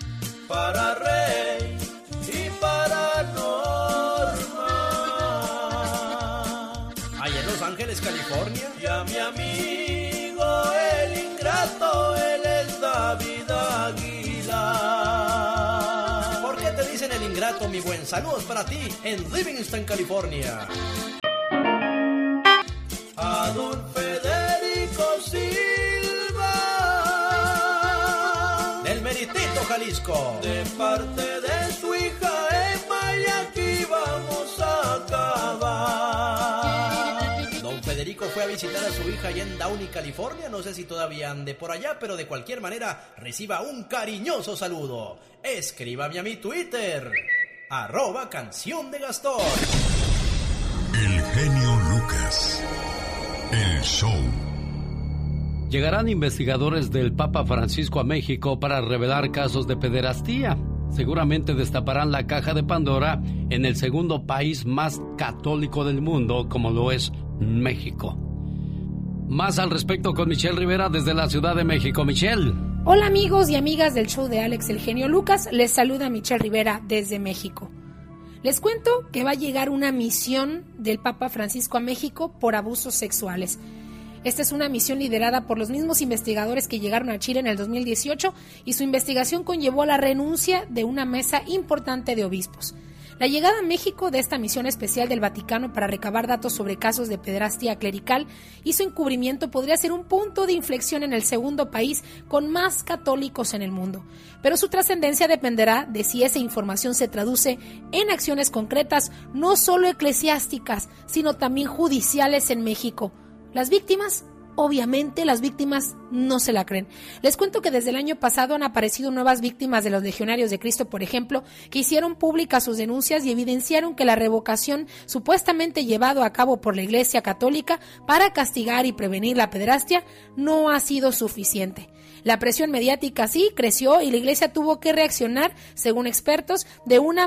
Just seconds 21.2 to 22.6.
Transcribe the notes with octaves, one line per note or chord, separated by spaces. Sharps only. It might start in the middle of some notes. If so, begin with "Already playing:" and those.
D#5
C#4 D4 F#4
A3 F4 A#4
C#4 D#5 G#5
G4 G#5 C#6